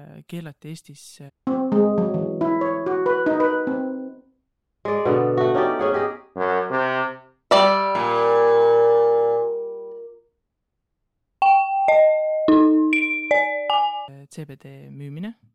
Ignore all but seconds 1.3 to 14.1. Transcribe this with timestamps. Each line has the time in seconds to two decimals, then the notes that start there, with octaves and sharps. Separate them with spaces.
1.47 C4
1.72 G#3
1.98 F#3
2.14 E3
2.41 E4
2.61 C#5
2.86 F#4
3.06 B4
3.26 D#4
3.40 B4
3.67 C4
4.85 G#3 D5
5.05 B2 D3 B3
5.37 A3 F#4
5.54 C#4 D#4 G4 D5
5.79 C#4 G#4 F#5
5.94 G4 G#4 D#5
6.36 F#2
6.70 C3
7.51 G3 D5 E5
7.95 A#2
11.42 G5
11.88 D#5
12.48 D#4
12.93 D7
13.31 D5
13.70 G#5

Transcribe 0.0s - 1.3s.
keelati Eestis